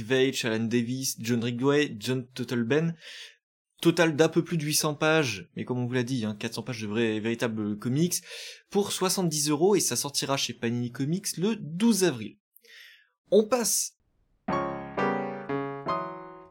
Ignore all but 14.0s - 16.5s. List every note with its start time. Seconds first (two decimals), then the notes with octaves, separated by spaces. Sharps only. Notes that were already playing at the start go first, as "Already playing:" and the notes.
14.48 C#2 F3 C#5 C#6
14.97 C#3 G3 B3 C#4 G4 A#4
15.49 C#3
15.86 E3 F#3 C6 D#6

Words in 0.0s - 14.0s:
Veitch, Alan Davis, John Ridgway, John Totalben, total d'un peu plus de 800 pages, mais comme on vous l'a dit, hein, 400 pages de vrais véritables comics, pour 70 euros et ça sortira chez Panini Comics le 12 avril. On passe